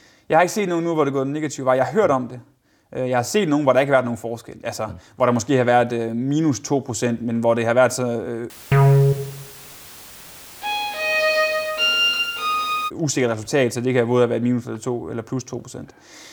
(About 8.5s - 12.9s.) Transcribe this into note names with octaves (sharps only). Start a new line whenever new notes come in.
C#3
G#5
D#5
F6
D#6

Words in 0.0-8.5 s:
Jeg har ikke set nogen nu, hvor det er gået negativt vej. Jeg har hørt om det. Øh, jeg har set nogen, hvor der ikke har været nogen forskel. Altså, mm. hvor der måske har været øh, minus 2%, men hvor det har været så øh,